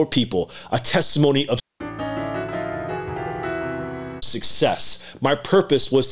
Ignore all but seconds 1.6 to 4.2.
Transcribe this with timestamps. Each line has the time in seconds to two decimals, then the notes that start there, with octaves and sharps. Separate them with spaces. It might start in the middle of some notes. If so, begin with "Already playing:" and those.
1.80 A1 D4
1.98 A1 C#4 D#4
2.16 D3 D4 E4
2.34 F3 E4 F#4
2.48 E4
2.52 F3 D#4 F4
2.71 F#1
2.89 E3 F#4 G#4
3.07 B1
3.16 F4 G4
3.25 E3
3.43 E2 E4 F#4
3.61 C3
3.80 E3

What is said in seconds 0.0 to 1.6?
people a testimony of